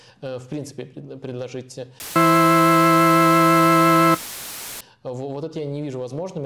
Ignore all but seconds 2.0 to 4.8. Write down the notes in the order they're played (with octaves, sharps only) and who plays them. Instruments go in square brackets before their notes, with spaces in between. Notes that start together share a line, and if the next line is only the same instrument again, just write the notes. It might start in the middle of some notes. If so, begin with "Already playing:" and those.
[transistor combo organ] E3 E4 C5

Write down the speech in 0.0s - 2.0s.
в принципе предложить.